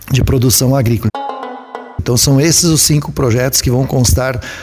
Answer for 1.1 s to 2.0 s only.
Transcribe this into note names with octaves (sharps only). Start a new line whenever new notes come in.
C#4
C4
B3
B3